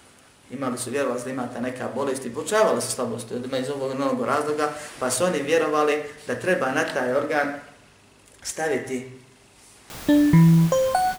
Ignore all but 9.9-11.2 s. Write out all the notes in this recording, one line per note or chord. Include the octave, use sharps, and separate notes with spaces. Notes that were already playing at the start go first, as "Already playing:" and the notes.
D4
E3
C5
F#5